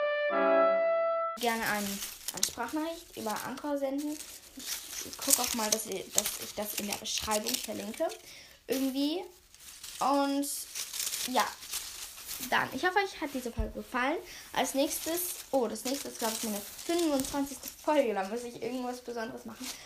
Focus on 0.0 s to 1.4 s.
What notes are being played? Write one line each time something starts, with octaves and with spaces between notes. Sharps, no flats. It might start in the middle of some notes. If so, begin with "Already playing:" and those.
Already playing: D5
G3 C#4 E4 E5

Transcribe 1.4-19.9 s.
gerne eine, Sprachnachricht über Anchor senden. Ich, ich gucke auch mal, dass, ihr, dass ich das in der Beschreibung verlinke. Irgendwie. Und ja, dann, ich hoffe, euch hat diese Folge gefallen. Als nächstes, oh, das nächste ist, glaube ich, meine 25. Folge. Da muss ich irgendwas Besonderes machen.